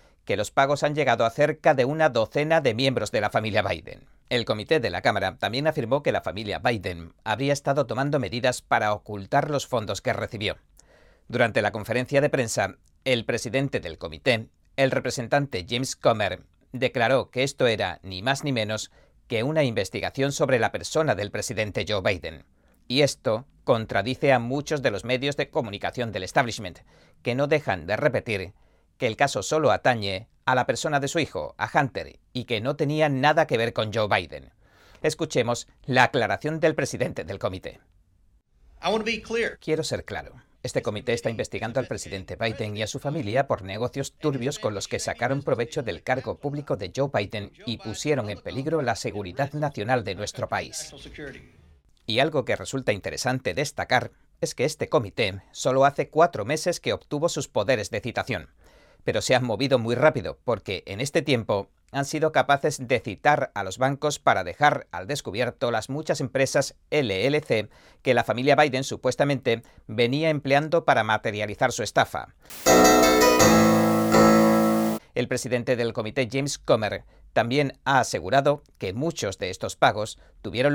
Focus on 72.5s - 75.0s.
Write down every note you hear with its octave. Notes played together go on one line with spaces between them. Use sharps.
B1 B2 C5 E5
C5 E5
A4 C5
B4 D#5
A1 A2 E3 C5 E5
A1 A2 E3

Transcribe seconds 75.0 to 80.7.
El presidente del comité James Comer también ha asegurado que muchos de estos pagos tuvieron